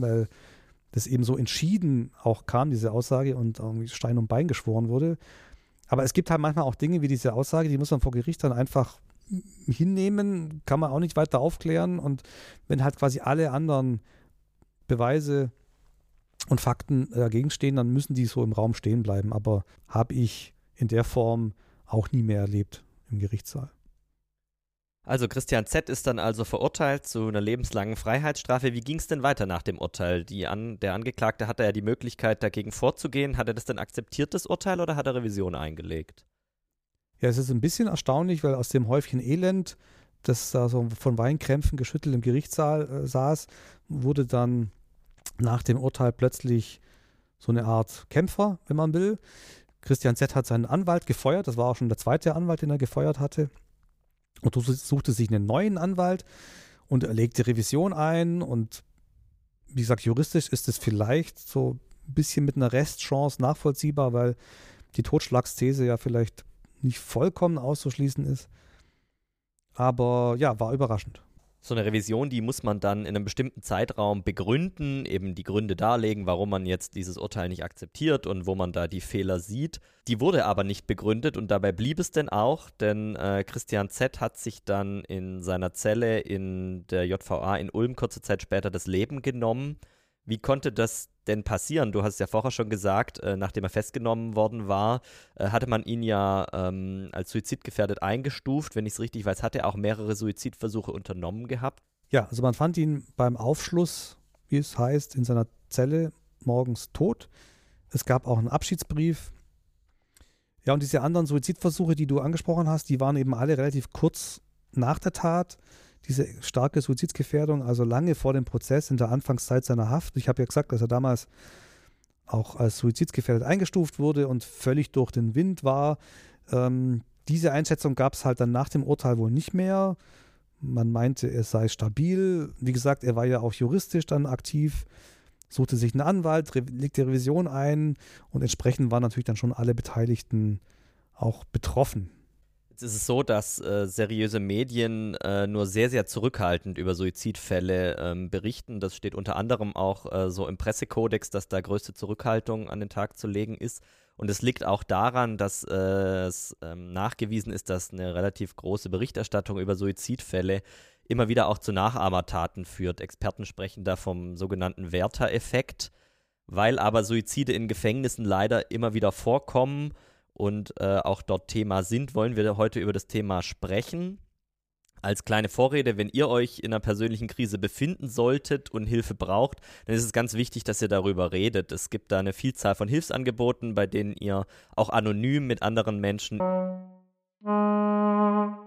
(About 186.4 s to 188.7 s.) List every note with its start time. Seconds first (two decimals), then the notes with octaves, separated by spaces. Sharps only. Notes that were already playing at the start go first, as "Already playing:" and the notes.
Already playing: F#3
187.44 G#3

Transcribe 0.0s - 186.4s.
weil das eben so entschieden auch kam, diese Aussage, und irgendwie Stein und Bein geschworen wurde. Aber es gibt halt manchmal auch Dinge wie diese Aussage, die muss man vor Gericht dann einfach hinnehmen, kann man auch nicht weiter aufklären. Und wenn halt quasi alle anderen Beweise und Fakten dagegen stehen, dann müssen die so im Raum stehen bleiben. Aber habe ich in der Form auch nie mehr erlebt im Gerichtssaal. Also Christian Z. ist dann also verurteilt zu einer lebenslangen Freiheitsstrafe. Wie ging es denn weiter nach dem Urteil? An, der Angeklagte hatte ja die Möglichkeit, dagegen vorzugehen. Hat er das denn akzeptiert, das Urteil, oder hat er Revision eingelegt? Ja, es ist ein bisschen erstaunlich, weil aus dem Häufchen Elend, das da so von Weinkrämpfen geschüttelt im Gerichtssaal äh, saß, wurde dann nach dem Urteil plötzlich so eine Art Kämpfer, wenn man will. Christian Z. hat seinen Anwalt gefeuert, das war auch schon der zweite Anwalt, den er gefeuert hatte, und suchte sich einen neuen Anwalt und legte Revision ein und wie gesagt, juristisch ist es vielleicht so ein bisschen mit einer Restchance nachvollziehbar, weil die Totschlagsthese ja vielleicht nicht vollkommen auszuschließen ist. Aber ja, war überraschend. So eine Revision, die muss man dann in einem bestimmten Zeitraum begründen, eben die Gründe darlegen, warum man jetzt dieses Urteil nicht akzeptiert und wo man da die Fehler sieht. Die wurde aber nicht begründet und dabei blieb es denn auch, denn äh, Christian Z hat sich dann in seiner Zelle in der JVA in Ulm kurze Zeit später das Leben genommen. Wie konnte das denn passieren? Du hast ja vorher schon gesagt, äh, nachdem er festgenommen worden war, äh, hatte man ihn ja ähm, als suizidgefährdet eingestuft. Wenn ich es richtig weiß, hat er auch mehrere Suizidversuche unternommen gehabt. Ja, also man fand ihn beim Aufschluss, wie es heißt, in seiner Zelle morgens tot. Es gab auch einen Abschiedsbrief. Ja, und diese anderen Suizidversuche, die du angesprochen hast, die waren eben alle relativ kurz nach der Tat diese starke Suizidsgefährdung, also lange vor dem Prozess in der Anfangszeit seiner Haft. Ich habe ja gesagt, dass er damals auch als suizidsgefährdet eingestuft wurde und völlig durch den Wind war. Ähm, diese Einschätzung gab es halt dann nach dem Urteil wohl nicht mehr. Man meinte, er sei stabil. Wie gesagt, er war ja auch juristisch dann aktiv, suchte sich einen Anwalt, legte Revision ein und entsprechend waren natürlich dann schon alle Beteiligten auch betroffen. Jetzt ist es so, dass äh, seriöse Medien äh, nur sehr, sehr zurückhaltend über Suizidfälle ähm, berichten. Das steht unter anderem auch äh, so im Pressekodex, dass da größte Zurückhaltung an den Tag zu legen ist. Und es liegt auch daran, dass äh, es ähm, nachgewiesen ist, dass eine relativ große Berichterstattung über Suizidfälle immer wieder auch zu Nachahmertaten führt. Experten sprechen da vom sogenannten Werther-Effekt. Weil aber Suizide in Gefängnissen leider immer wieder vorkommen, und äh, auch dort Thema sind, wollen wir heute über das Thema sprechen. als kleine Vorrede, wenn ihr euch in einer persönlichen Krise befinden solltet und Hilfe braucht, dann ist es ganz wichtig, dass ihr darüber redet. Es gibt da eine Vielzahl von Hilfsangeboten, bei denen ihr auch anonym mit anderen Menschen